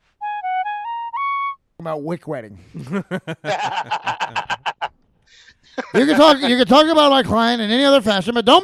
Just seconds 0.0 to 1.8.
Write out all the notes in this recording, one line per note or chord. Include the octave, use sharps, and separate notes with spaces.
G#5
F#5
G#5
A#5
A#5
C#6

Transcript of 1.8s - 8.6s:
about wick wedding. You can talk, you can talk about my client in any other fashion, but don't